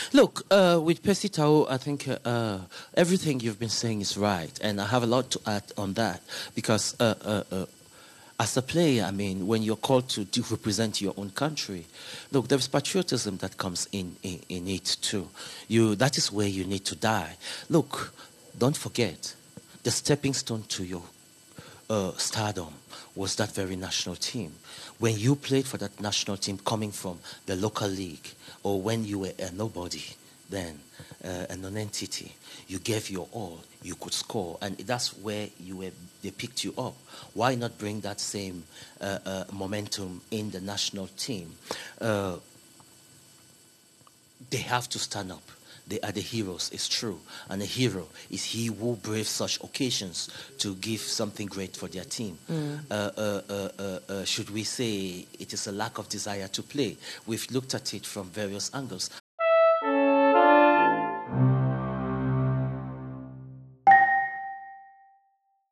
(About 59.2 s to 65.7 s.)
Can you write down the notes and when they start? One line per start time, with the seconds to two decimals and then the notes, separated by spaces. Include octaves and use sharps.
59.40 E5
59.84 C#4 A4
60.35 D4 F4 A5
60.74 A1
61.30 C2 C3
63.87 G5 A#6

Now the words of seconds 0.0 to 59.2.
Look, uh, with Percy Tau, I think uh, everything you've been saying is right, and I have a lot to add on that because. Uh, uh, uh, as a player, I mean, when you're called to represent your own country, look, there's patriotism that comes in, in, in it too. You, that is where you need to die. Look, don't forget, the stepping stone to your uh, stardom was that very national team. When you played for that national team coming from the local league, or when you were a nobody, then uh, a non-entity, you gave your all, you could score, and that's where you were. They picked you up. Why not bring that same uh, uh, momentum in the national team? Uh, they have to stand up. They are the heroes, it's true. And a hero is he who braves such occasions to give something great for their team. Uh, uh, uh, uh, uh, should we say it is a lack of desire to play? We've looked at it from various angles.